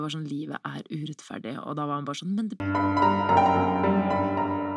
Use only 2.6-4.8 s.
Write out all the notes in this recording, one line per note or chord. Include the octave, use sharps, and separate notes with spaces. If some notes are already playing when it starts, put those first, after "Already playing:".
Already playing: G2
G2 B5
B5
G3 A#5
F#2 A#5
G5
A#5
F#2
G3
G2 B5
G2 A#5